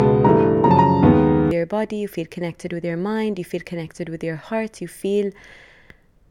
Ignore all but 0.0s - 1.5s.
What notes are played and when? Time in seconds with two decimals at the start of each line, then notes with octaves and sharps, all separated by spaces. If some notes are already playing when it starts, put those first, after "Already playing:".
Already playing: C#2 B2 G#3 B3 A5
0.24 G2 E3 A3 A#5
0.64 F#2 C#3 F3 A#5
0.71 A5
0.79 A#5
1.03 D#2 D#3 G#3 B3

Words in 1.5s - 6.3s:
your body, you feel connected with your mind, you feel connected with your heart, you feel